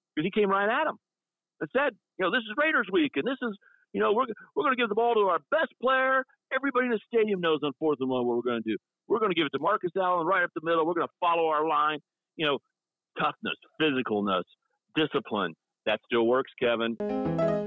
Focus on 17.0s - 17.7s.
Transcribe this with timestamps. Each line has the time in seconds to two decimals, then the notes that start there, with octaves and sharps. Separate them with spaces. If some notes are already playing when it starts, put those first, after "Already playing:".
Already playing: G#3
17.09 C4
17.25 E3
17.38 G#3 E5
17.48 D#5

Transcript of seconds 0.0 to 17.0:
because he came right at him and said, you know, this is Raiders week, and this is, you know, we're we're going to give the ball to our best player. Everybody in the stadium knows on fourth and one what we're going to do. We're going to give it to Marcus Allen right up the middle. We're going to follow our line. You know, toughness, physicalness, discipline. That still works, Kevin.